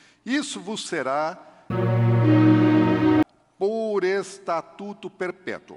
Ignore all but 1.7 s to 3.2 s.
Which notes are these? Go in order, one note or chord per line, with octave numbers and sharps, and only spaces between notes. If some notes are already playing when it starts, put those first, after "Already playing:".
Already playing: A#2 F#3
D#4
D#4
F#2 F#3 D#4